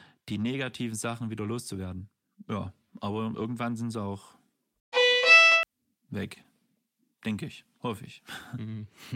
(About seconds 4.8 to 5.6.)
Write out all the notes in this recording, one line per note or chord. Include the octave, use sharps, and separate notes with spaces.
B4
E5